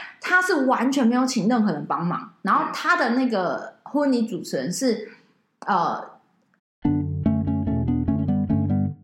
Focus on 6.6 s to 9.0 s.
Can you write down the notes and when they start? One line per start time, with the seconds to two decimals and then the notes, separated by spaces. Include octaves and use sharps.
6.85 F#2 D3 B3 D4
7.26 F#2 D3 A3 C#4
7.47 A3 C#4
7.66 E2 B2 A3 C#4
7.88 B3 D4
8.08 F#2 A3 C#4
8.11 D3
8.19 C#4
8.28 G3 B3
8.49 G2 D3 A3 C#4
8.69 G3 B3